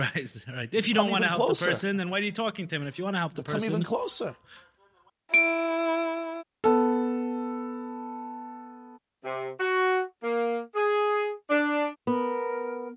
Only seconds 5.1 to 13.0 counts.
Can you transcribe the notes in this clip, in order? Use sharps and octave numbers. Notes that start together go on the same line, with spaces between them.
E4 D7
B3 A4
C3
F#4
A#3
G#4
D4
B3 A#4